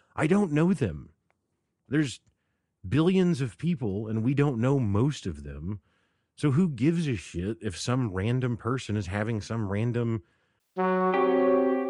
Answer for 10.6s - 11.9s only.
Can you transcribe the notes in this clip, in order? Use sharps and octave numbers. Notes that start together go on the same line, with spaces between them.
F#3 F#4
C4 G4 C#5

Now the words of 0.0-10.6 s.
I don't know them. There's billions of people and we don't know most of them. So who gives a shit if some random person is having some random